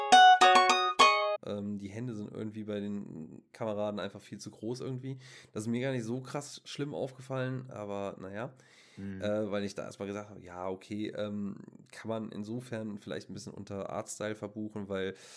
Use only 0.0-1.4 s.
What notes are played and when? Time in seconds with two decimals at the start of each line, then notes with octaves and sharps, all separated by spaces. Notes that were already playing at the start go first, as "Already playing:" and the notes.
Already playing: G#4 C#5
0.12 F#5
0.41 F#4 C#5 D#6
0.55 C#6
0.69 D#6
0.99 G#4 D#5 C#6